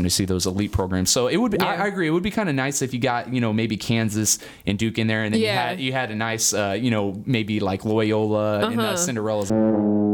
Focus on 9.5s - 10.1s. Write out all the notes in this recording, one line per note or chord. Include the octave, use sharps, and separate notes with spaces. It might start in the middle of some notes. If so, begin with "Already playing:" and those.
Already playing: A2
G#2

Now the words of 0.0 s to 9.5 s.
to see those elite programs. So it would be. I, Yeah. I agree. It would be kind of nice if you got you know maybe Kansas and Duke in there, and then you had you had a nice uh, you know maybe like Loyola and uh, Uh-huh. Cinderella's